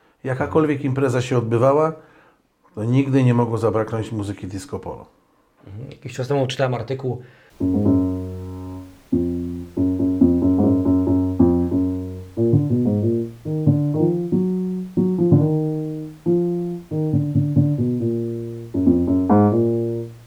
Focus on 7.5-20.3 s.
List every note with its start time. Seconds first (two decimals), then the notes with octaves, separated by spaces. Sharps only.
7.60 F#2
7.74 G#2
7.85 F#2
9.12 F2
9.77 F#2
9.99 F#2
10.21 F2
10.42 F#2
10.58 G#2
10.63 F#2
10.85 F#2
11.07 F#2
11.39 F2
11.71 F#2
12.37 A#2
12.53 D3
12.70 B2
12.85 G#2
13.02 A#2
13.45 D#3
13.66 D3
13.94 D#3
13.99 F3
14.32 F#3
14.97 F#3
15.18 F3
15.31 D3
15.39 D#3
16.26 F3
16.91 D#3
17.13 D3
17.35 D3
17.56 D3
17.78 B2
18.00 A#2
18.74 F#2
18.86 F2
19.07 F#2
19.30 G#2
19.51 A#2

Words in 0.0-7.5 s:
Jakakolwiek impreza się odbywała, to nigdy nie mogło zabraknąć muzyki disco polo. Jakiś czas temu czytałem artykuł,